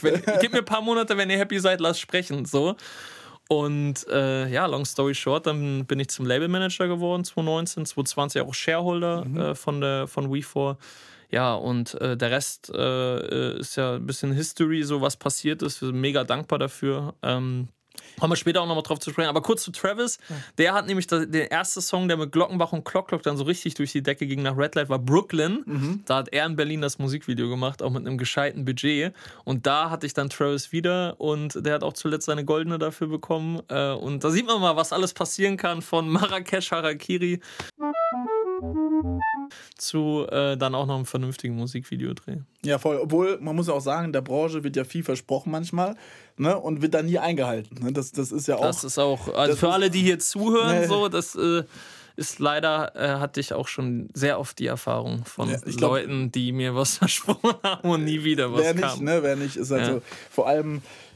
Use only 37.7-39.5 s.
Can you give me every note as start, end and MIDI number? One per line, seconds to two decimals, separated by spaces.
37.80 37.89 62
37.93 38.12 76
38.13 38.26 59
38.26 38.40 69
38.44 38.60 66
38.60 38.73 40
38.74 38.85 63
38.89 38.98 63
39.02 39.20 41
39.20 39.32 81
39.35 39.45 61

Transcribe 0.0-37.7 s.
Wenn, gib mir ein paar Monate, wenn ihr happy seid, lass sprechen. So. Und äh, ja, long story short, dann bin ich zum Labelmanager geworden, 2019, 2020 auch Shareholder äh, von, der, von We4. Ja, und äh, der Rest äh, ist ja ein bisschen History, so was passiert ist. Wir sind mega dankbar dafür. Ähm, Kommen wir später auch nochmal drauf zu sprechen. Aber kurz zu Travis. Der hat nämlich den ersten Song, der mit Glockenbach und Clock Clock dann so richtig durch die Decke ging nach Red Light, war Brooklyn. Da hat er in Berlin das Musikvideo gemacht, auch mit einem gescheiten Budget. Und da hatte ich dann Travis wieder und der hat auch zuletzt seine Goldene dafür bekommen. Äh, Und da sieht man mal, was alles passieren kann von Marrakesch Harakiri